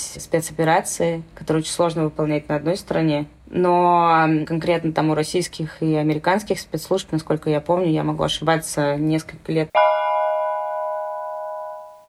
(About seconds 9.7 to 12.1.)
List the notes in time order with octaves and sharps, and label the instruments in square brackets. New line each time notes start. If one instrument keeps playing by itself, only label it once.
[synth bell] D#5 F5 G#5 B5 F#6